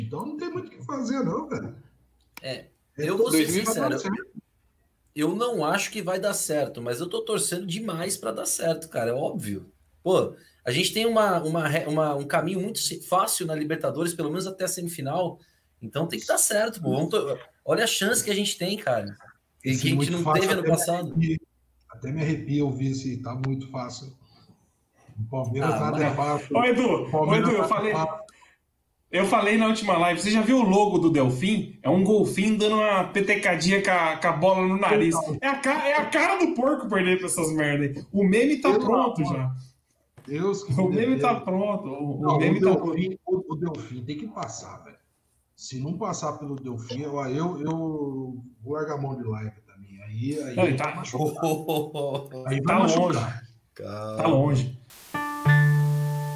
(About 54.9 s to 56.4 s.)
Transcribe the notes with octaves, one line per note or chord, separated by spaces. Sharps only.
D4
D3 A6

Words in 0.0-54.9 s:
Então não tem muito o que fazer, não, cara. É, é eu vou ser sincero. Eu não acho que vai dar certo, mas eu tô torcendo demais para dar certo, cara. É óbvio. Pô, a gente tem uma, uma, uma, um caminho muito fácil na Libertadores, pelo menos até a semifinal. Então tem que dar certo, pô. Olha a chance que a gente tem, cara. E que a gente não teve ano passado. Até me arrepia ouvir esse, tá muito fácil. O Palmeiras ah, tá debaixo. Ô, Edu, ô, Edu, eu tá falei. Eu falei na última live, você já viu o logo do Delfim? É um golfinho dando uma petecadinha com a, com a bola no nariz. É a, cara, é a cara do porco perder pra essas merdas. O meme tá pronto já. Deus que O meme tá pronto. O, não, meme o tá Delfim, pronto. O, Delfim tem que passar, velho. Se não passar pelo Delfim, eu, eu, eu vou largar a mão de live. Aí, aí, não, tá, aí tá longe. Tá longe.